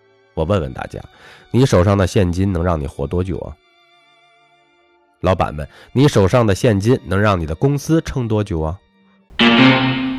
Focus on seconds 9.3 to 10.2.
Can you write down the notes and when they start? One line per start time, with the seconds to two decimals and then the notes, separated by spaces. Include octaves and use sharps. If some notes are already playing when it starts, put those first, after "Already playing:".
9.41 A#2
9.59 C3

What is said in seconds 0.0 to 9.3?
我问问大家，你手上的现金能让你活多久啊？老板们，你手上的现金能让你的公司撑多久啊？